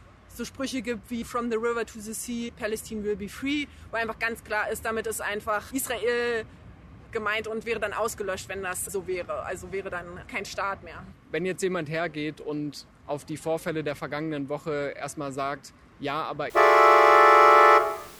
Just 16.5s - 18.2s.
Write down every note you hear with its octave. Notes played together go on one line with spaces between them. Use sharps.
F4 F#4 G#4 A4 D5 E5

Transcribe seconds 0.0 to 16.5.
so Sprüche gibt wie From the river to the sea, Palestine will be free, wo einfach ganz klar ist, damit ist einfach Israel gemeint und wäre dann ausgelöscht, wenn das so wäre. Also wäre dann kein Staat mehr. Wenn jetzt jemand hergeht und auf die Vorfälle der vergangenen Woche erstmal sagt, ja, aber